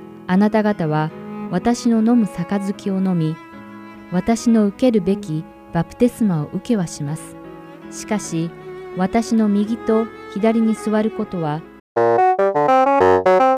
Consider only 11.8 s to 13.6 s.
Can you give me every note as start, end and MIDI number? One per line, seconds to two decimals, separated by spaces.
11.96 12.14 46
12.18 12.32 66
12.38 12.49 55
12.55 12.65 50
12.68 12.85 60
12.86 13.00 61
13.00 13.16 42
13.26 13.36 54
13.39 13.54 60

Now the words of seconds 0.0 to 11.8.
あなた方は私の飲む杯を飲み、私の受けるべきバプテスマを受けはします。しかし、私の右と左に座ることは